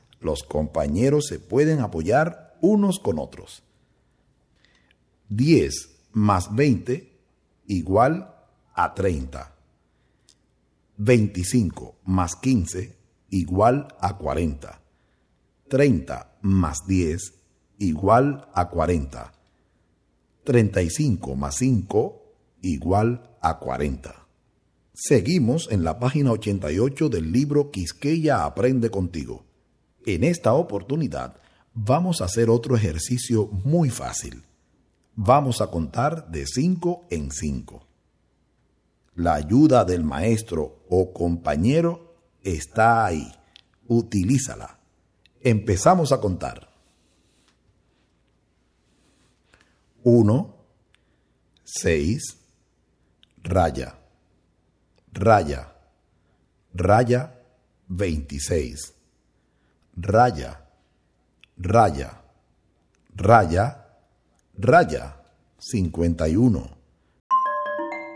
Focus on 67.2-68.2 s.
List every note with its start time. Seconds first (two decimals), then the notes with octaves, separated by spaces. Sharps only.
67.31 C6
67.46 D5
67.66 D5
67.79 E4
67.92 F#5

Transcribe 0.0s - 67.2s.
los compañeros se pueden apoyar unos con otros. 10 más 20 igual a 30. 25 más 15 igual a 40. 30 más 10 igual a 40. 35 más 5 igual a 40. Seguimos en la página 88 del libro Quisqueya Aprende contigo. En esta oportunidad vamos a hacer otro ejercicio muy fácil. Vamos a contar de 5 en 5. La ayuda del maestro o compañero está ahí. Utilízala. Empezamos a contar. 1, 6, raya, raya, raya 26, raya, raya, raya, raya 51,